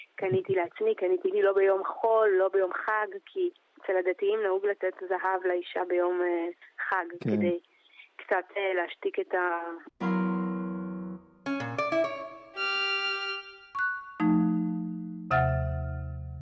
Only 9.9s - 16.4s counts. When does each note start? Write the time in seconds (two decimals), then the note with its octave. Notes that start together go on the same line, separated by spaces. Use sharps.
10.00 E2 F#3 E4 A#4 F5 C6
11.46 C#4
11.60 A#2
11.78 D5
11.92 E4
12.04 C#5
12.56 G4 F6
13.75 C#6 F#6
14.20 F3 A3 D#4
15.31 D#2 C3 E5 F#5 F6 A6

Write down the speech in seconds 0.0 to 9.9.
קניתי לעצמי, קניתי לי לא ביום חול, לא ביום חג, כי אצל הדתיים נהוג לתת זהב לאישה ביום uh, חג, כן. כדי קצת להשתיק את